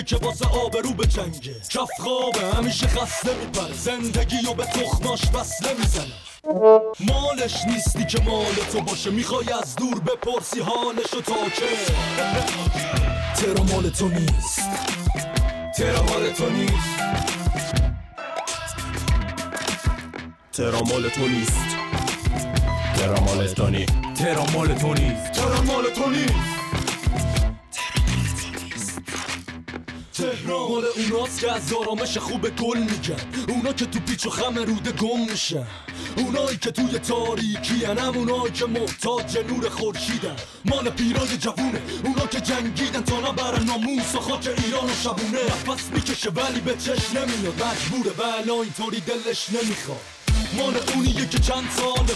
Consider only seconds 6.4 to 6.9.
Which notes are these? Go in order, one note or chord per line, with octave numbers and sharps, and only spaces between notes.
D#4
F#3
A3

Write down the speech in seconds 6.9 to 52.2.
مالش نیستی که مال تو باشه. می‌خوای از دور بپرسی حالشو تا که. ترا مال تو نیست. ترا مال تو نیست. ترا مال تو نیست. ترا مال تو نیست. ترا مال تو نیست. ترا مال تو نیست. تهران مال اوناست که از آرامش خوب گل میگن اونا که تو پیچ و خم روده گم میشن اونایی که توی تاریکی هم اونایی که محتاج نور خورشیدن. مال پیرای جوونه. اونا که جنگیدن تا نبرن ناموس و خاک ایران و شبونه. نفس می‌کشه ولی به چش نمیاد. مجبوره. ولی اینطوری دلش نمی‌خواد. مال اونیه که چند سال